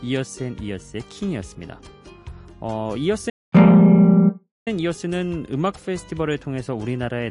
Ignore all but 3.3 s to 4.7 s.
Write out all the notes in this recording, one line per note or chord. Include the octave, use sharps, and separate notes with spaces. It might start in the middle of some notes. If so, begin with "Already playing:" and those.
F3 G3 G#3 A#3